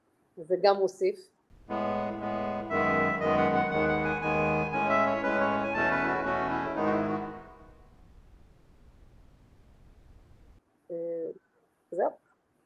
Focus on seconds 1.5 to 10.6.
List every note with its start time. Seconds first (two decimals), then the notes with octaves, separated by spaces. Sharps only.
1.69 A2 G#3 B3
2.19 A2 G#3 B3
2.70 F#2 D#3 G#3 B3 E5
3.20 F#2 D#3 G#3 B3 D#5
3.37 F#5
3.55 F#5
3.71 D#2 D#3 G#3 B3 F#5
3.88 F#5
4.04 G#5
4.22 D#2 D#3 G#3 B3 G#5
4.72 A2 G#3 C#4 G#5
4.89 E5
5.06 C#5
5.23 A2 G#3 C#4 B4
5.40 C#5
5.63 G#5
5.74 E2 B2 A3 C#4 A5
5.91 B4
6.03 E4
6.07 F#4
6.24 E2 B2 A3 C#4 F#4
6.50 E4
6.75 G#2 D#3 G#3 B3 D#4
6.86 F#4
6.91 E4
7.09 F#4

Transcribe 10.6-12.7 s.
אה, זהו.